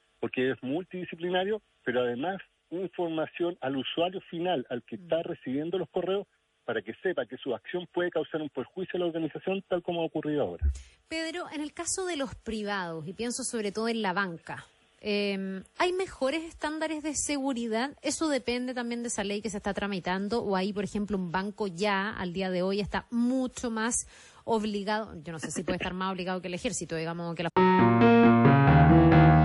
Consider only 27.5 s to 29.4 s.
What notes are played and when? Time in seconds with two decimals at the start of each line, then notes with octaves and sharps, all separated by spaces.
27.56 F#3
27.79 A#2
28.01 A#3
28.23 A#2
28.45 C#3
28.67 D#2
28.89 E3
29.12 D#2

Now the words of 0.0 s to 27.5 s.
porque es multidisciplinario, pero además información al usuario final, al que está recibiendo los correos, para que sepa que su acción puede causar un perjuicio a la organización tal como ha ocurrido ahora. Pedro, en el caso de los privados, y pienso sobre todo en la banca, em, ¿hay mejores estándares de seguridad? ¿Eso depende también de esa ley que se está tramitando? ¿O ahí, por ejemplo, un banco ya al día de hoy está mucho más obligado, yo no sé si puede estar más obligado que el ejército, digamos, que la